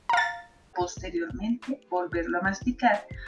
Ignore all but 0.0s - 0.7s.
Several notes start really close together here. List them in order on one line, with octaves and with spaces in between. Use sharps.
A#5 F5 A6